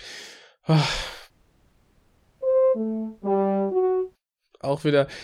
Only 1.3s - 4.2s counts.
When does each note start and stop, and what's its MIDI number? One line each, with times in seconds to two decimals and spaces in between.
2.43 2.75 72
2.75 3.08 57
3.24 3.65 55
3.71 4.01 66